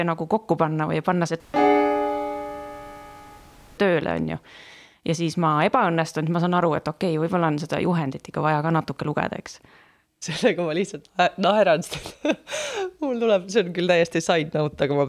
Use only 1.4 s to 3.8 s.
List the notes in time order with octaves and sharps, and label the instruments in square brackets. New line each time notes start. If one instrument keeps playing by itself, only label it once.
[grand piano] D4 G#4 F#5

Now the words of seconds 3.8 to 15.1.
tööle, on ju. ja siis ma ebaõnnestun, siis ma saan aru, et okei okay,, võib-olla on seda juhendit ikka vaja ka natuke lugeda, eks sellega ma lihtsalt naeran, sest mul tuleb, see on küll täiesti side note, aga ma